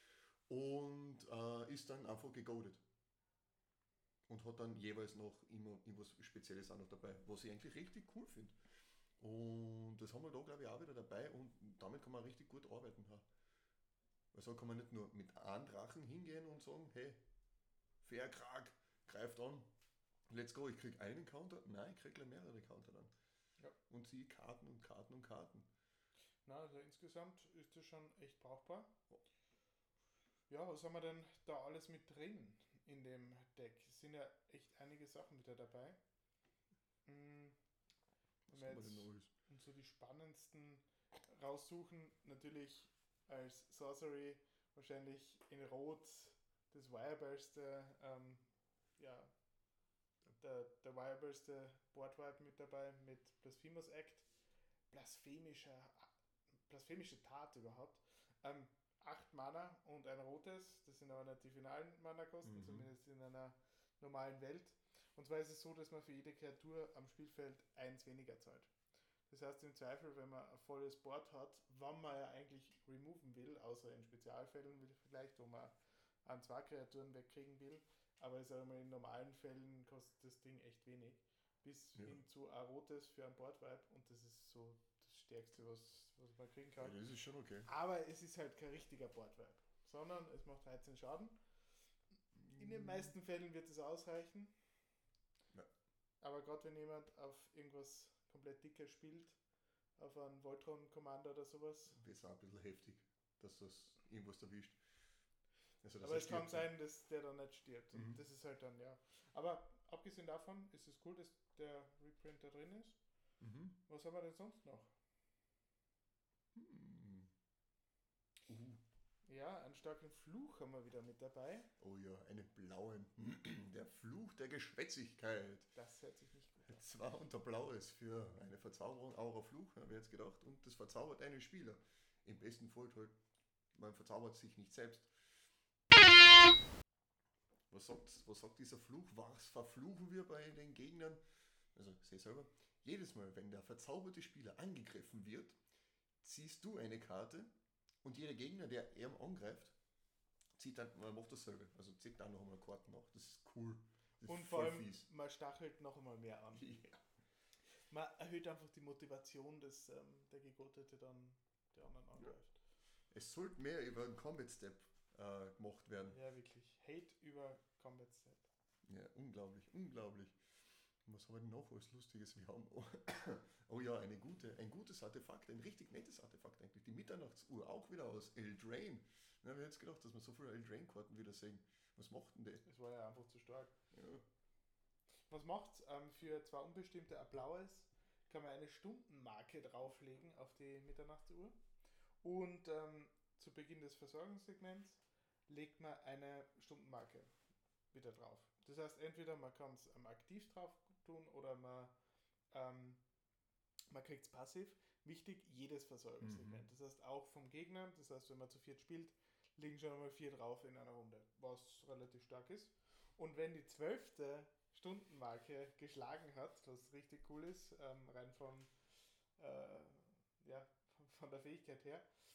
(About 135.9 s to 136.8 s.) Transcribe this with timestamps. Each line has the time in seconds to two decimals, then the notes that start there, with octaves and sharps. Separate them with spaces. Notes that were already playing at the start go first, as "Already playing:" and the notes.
135.93 A#4
135.98 G#4
136.03 F#4
136.08 F4